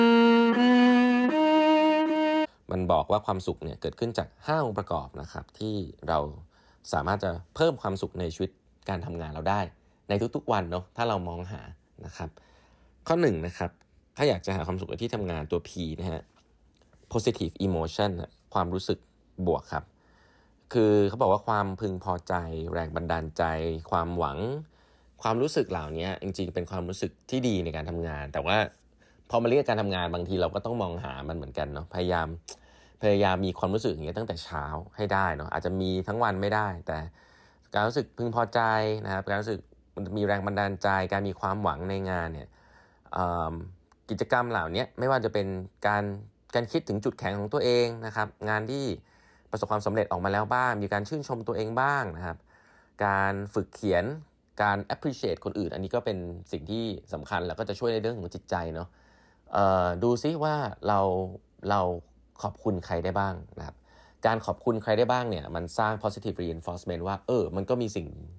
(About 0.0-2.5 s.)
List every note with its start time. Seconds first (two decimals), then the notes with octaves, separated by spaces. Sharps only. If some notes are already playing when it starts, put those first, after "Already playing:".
Already playing: A#3
0.56 B3
1.32 D#4
2.09 D#4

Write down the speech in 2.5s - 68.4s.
มันบอกว่าความสุขเนี่ยเกิดขึ้นจาก 5 องค์ประกอบนะครับที่ เราสามารถจะเพิ่มความสุขในชีวิตการทำงานเราได้ในทุกๆวันเนาะถ้าเรามองหานะครับ ข้อ1นนะครับ ถ้าอยากจะหาความสุขในที่ทำงานตัว P นะฮะ positive emotion ความรู้สึกบวกครับคือเขาบอกว่าความพึงพอใจแรงบันดาลใจความหวังความรู้สึกเหล่านี้จริง ๆ เป็นความรู้สึกที่ดีในการทำงาน แต่ว่าพอมาเรียกการทำงานบางทีเราก็ต้องมองหามันเหมือนกันเนาะพยายามพยายามมีความรู้สึกอย่างเงี้ยตั้งแต่เช้าให้ได้เนาะอาจจะมีทั้งวันไม่ได้ แต่การรู้สึกพึงพอใจนะครับการรู้สึกมีแรงบันดาลใจ การมีความหวังในงานเนี่ยกิจกรรมเหล่านี้ไม่ว่าจะเป็นการการคิดถึงจุดแข็งของตัวเองนะครับ งานที่ประสบความสำเร็จออกมาแล้วบ้าง มีการชื่นชมตัวเองบ้างนะครับการฝึกเขียน การ appreciate คนอื่น อันนี้ก็เป็น สิ่งที่สำคัญแล้วก็จะช่วยในเรื่องของจิตใจเนาะดูซิว่าเราเราขอบคุณใครได้บ้างนะครับ การขอบคุณใครได้บ้างเนี่ยมันสร้าง positive reinforcement ว่าเออมันก็มีสิ่ง